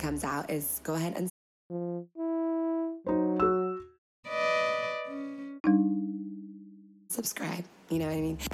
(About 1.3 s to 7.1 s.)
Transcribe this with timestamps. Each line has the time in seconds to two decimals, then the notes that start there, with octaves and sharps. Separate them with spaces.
1.70 F3
2.18 E4
3.06 F#3 D#4 C5
3.40 F#4 E6
4.29 B4 D5 D#5
5.07 C#4
5.64 G3 D4 D#4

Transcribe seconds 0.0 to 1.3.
comes out, is go ahead and